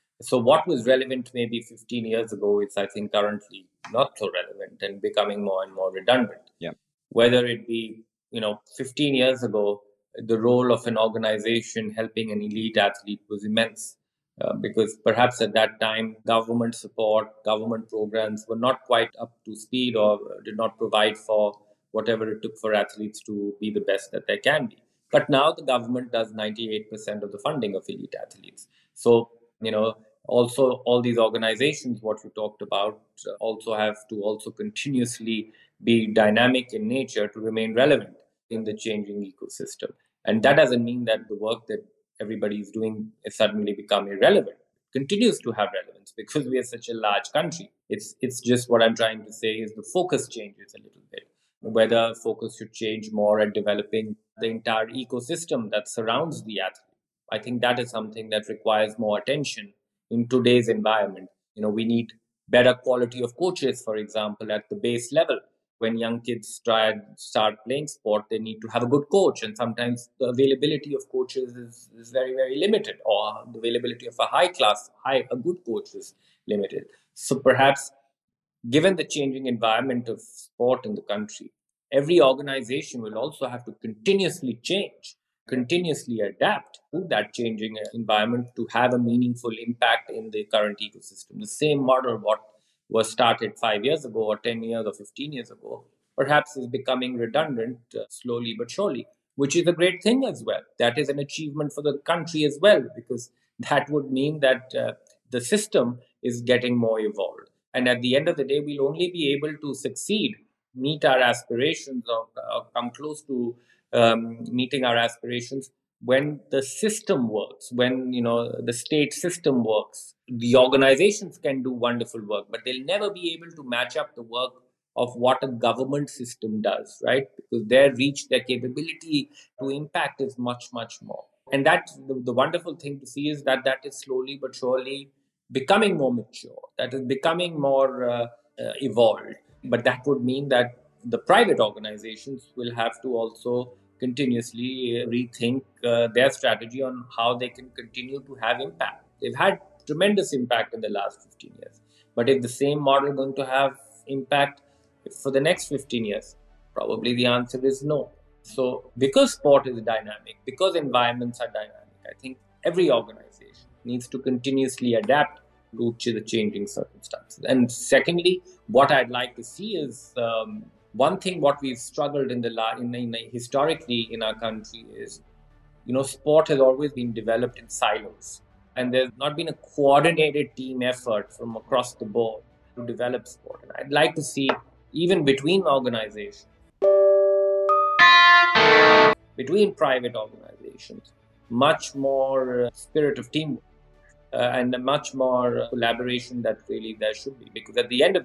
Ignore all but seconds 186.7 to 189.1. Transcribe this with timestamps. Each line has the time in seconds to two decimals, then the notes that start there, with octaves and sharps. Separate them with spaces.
186.82 G4 D5
187.69 D#6
188.00 F4 B6
188.56 D#3 A3
188.72 C#6 B6